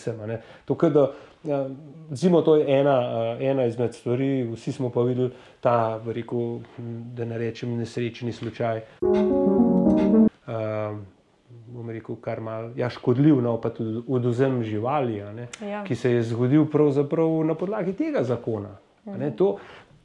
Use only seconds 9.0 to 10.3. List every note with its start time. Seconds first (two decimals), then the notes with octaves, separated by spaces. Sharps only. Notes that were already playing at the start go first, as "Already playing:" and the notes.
9.02 G#3 F#4
9.30 C#4
9.46 G3
9.58 F#3 A#3
9.85 G3 D#4
10.13 A3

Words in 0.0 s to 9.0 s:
sem. To, da, ja, zimo, to je ena, eh, ena izmed stvari, vsi smo pa videli ta, rekel, da ne rečem, nesrečni slučaj.